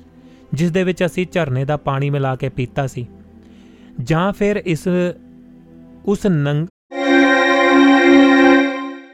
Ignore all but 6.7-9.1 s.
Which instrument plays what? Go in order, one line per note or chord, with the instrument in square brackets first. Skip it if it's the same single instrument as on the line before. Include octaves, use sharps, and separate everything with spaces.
[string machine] C#4 F4 C5 G5 A#6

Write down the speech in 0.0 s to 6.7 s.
ਜਿਸ ਦੇ ਵਿੱਚ ਅਸੀਂ ਝਰਨੇ ਦਾ ਪਾਣੀ ਮਿਲਾ ਕੇ ਪੀਤਾ ਸੀ। ਜਾਂ ਫਿਰ ਇਸ, ਉਸ